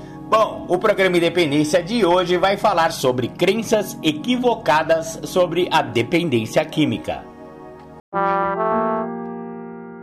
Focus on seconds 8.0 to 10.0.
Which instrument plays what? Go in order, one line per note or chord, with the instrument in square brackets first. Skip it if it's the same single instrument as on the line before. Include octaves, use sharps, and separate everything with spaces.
[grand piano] F3 [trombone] G3
[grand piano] G4
[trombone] A3
[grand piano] A#3